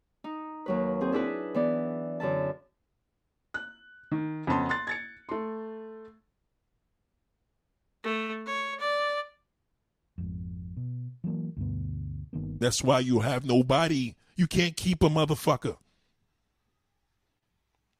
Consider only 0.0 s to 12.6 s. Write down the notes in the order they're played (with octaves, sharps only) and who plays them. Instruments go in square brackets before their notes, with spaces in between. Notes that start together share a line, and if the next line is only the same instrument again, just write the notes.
[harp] D#4
D#2 F#3 B4
C4 G#4
D4 E4 G#4 B4
E3 B3 D5
F#2 D3 E4 A5
[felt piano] F#6
D#3
F2 C#3 B3 A5 C6
C6 F#6 A6
G#6 A6 C#7
A3 C6
[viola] A3
C#5
D5
[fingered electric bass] G#1 F2
B2
E3 F#3 G#3 A#3
D2 G2 B2 B3
G1 D#3 A#3 B3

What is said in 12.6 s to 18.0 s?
That's why you have nobody. You can't keep a motherfucker.